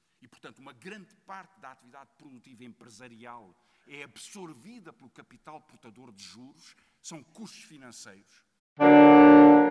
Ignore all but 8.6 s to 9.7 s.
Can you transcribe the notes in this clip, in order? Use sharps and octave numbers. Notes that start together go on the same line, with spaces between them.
D3 F#3 A#3 D4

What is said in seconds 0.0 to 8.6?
e, portanto, uma grande parte da atividade produtiva empresarial é absorvida pelo capital portador de juros, são custos financeiros,